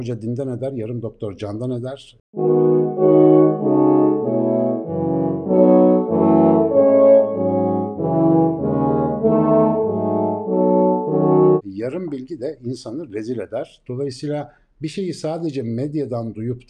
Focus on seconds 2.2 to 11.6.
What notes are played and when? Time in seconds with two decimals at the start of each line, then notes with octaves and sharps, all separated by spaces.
2.35 D#3 G#3 B3 F#4
2.96 D#3 G#3 D#4 F#4 C#5
3.58 C#3 G#3 D#4 F#4 A4
4.21 B2 A3 E4 G#4 C#5
4.83 F#2 C#3 E3
5.46 F#3 B3 D#4 A4 C#5
6.08 F#2 E3 A3
6.70 A2 G#3 C#4 G#4 C#5
7.32 G#2 F#3 C#4 G#4 C#5
7.95 F#2 C#3 E3
8.58 D#2 C#3 G#3 C#4
9.20 E2 D#3 A3
9.82 G#2 F#3 A3 D#4 G#4
10.45 F#3 B3 D#4 A4 C#5
11.06 D#3 F#3 C#4 F#4 A4